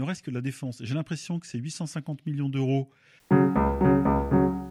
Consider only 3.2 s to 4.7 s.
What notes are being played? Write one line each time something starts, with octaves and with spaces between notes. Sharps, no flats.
C#3 F#3
C#2
C#3 F#3
C#2
C#3 F#3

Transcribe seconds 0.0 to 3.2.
ne reste que la défense. J'ai l'impression que ces 850 millions d'euros